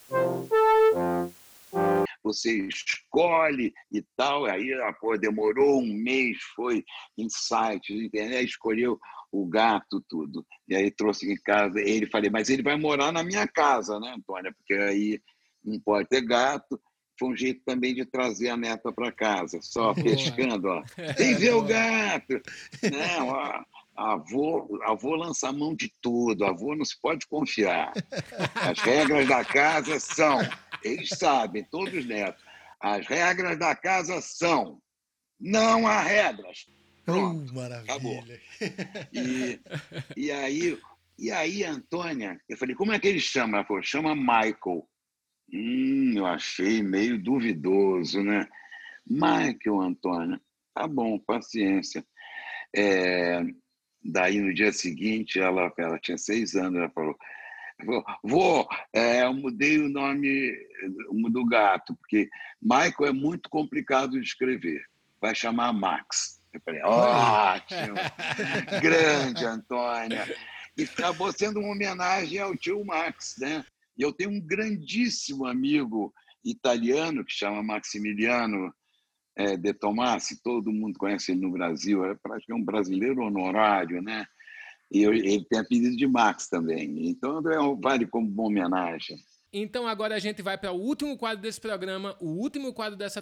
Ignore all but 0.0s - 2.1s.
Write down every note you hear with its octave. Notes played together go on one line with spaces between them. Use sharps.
C2 C3 F3 C5
A4
F2 F3
G2 F3 G4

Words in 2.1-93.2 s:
você escolhe e tal. Aí a pô, demorou um mês, foi em sites, internet, escolheu o gato, tudo. E aí trouxe em casa ele, falei, mas ele vai morar na minha casa, né, Antônia? Porque aí não pode ter gato. Foi um jeito também de trazer a neta para casa, só pescando, ó. Vem ver o gato! Não, ó, avô, avô lança a mão de tudo, avô não se pode confiar. As regras da casa são, eles sabem, todos os netos, as regras da casa são, não há regras. Pronto, maravilha. E, e aí, e aí, Antônia, eu falei, como é que ele chama? Ela falou, chama Michael. Hum, eu achei meio duvidoso, né? Michael, Antônia, tá bom, paciência. É, daí, no dia seguinte, ela, ela tinha seis anos, ela falou, Vô, é, eu mudei o nome do gato, porque Michael é muito complicado de escrever. Vai chamar Max. Eu falei, ótimo, grande, Antônia. E acabou sendo uma homenagem ao tio Max, né? E eu tenho um grandíssimo amigo italiano que chama Maximiliano é, De Tomassi, todo mundo conhece ele no Brasil, é praticamente um brasileiro honorário, né? E eu- ele tem apelido de Max também. Então, é um- vale como uma homenagem. Então agora a gente vai para o último quadro desse programa, o último quadro dessa